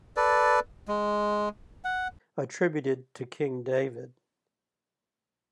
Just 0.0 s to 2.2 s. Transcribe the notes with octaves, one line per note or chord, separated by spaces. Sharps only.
A4 B4 D5
G#3
F#5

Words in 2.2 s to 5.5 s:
attributed to King David.